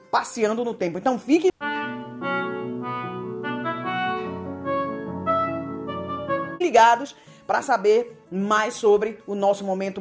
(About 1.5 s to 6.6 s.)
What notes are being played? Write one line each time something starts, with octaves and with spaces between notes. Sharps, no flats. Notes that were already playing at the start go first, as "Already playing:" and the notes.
A3 D4
B2
B2
F#3 C#4
A3
B2
B2 B3
F#3
A3
B2 D4
B2 E4
F#3 F#4
A3
F#2
C#4
E3 C#5
A3
F#2
C#4 E5
E3
A3
F#2 D5
C#4 D5
E3 C#5